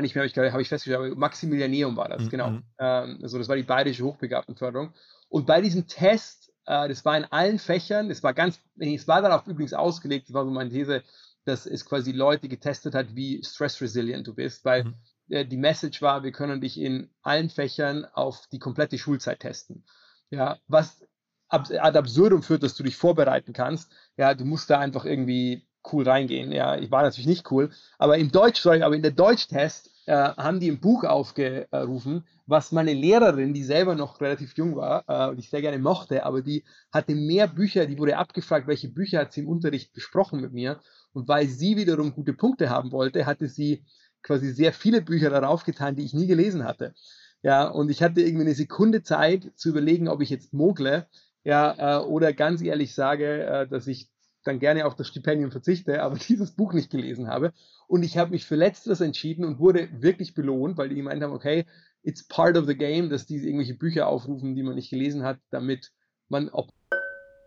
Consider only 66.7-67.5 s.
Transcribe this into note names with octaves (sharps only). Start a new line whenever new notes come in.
C#5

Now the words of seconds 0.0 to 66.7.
nicht mehr, habe ich, hab ich festgestellt, aber Maximilianeum war das, mhm. genau. Hm. Ähm, also das war die bayerische Hochbegabtenförderung. Und bei diesem Test äh, das war in allen Fächern, es war ganz, es war darauf übrigens ausgelegt, das war so meine These, dass es quasi Leute getestet hat, wie stress-resilient du bist, weil mhm. äh, die Message war, wir können dich in allen Fächern auf die komplette Schulzeit testen. Ja, was ad absurdum führt, dass du dich vorbereiten kannst. Ja, du musst da einfach irgendwie cool reingehen. Ja, ich war natürlich nicht cool, aber im Deutsch, sorry, aber in der Deutschtest äh, haben die ein Buch aufgerufen, was meine Lehrerin, die selber noch relativ jung war äh, und ich sehr gerne mochte, aber die hatte mehr Bücher, die wurde abgefragt, welche Bücher hat sie im Unterricht besprochen mit mir. Und weil sie wiederum gute Punkte haben wollte, hatte sie quasi sehr viele Bücher darauf getan, die ich nie gelesen hatte. Ja, und ich hatte irgendwie eine Sekunde Zeit zu überlegen, ob ich jetzt mogle, ja, äh, oder ganz ehrlich sage, äh, dass ich dann gerne auf das Stipendium verzichte, aber dieses Buch nicht gelesen habe. Und ich habe mich für Letzteres entschieden und wurde wirklich belohnt, weil die gemeint haben, okay, it's part of the game, dass die irgendwelche Bücher aufrufen, die man nicht gelesen hat, damit man, ob